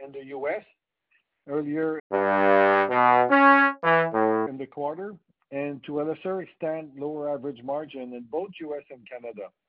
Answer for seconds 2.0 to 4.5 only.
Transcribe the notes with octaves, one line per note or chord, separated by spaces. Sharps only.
G2
B2
C#4
E3
A2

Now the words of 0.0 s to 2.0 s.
in the U.S. earlier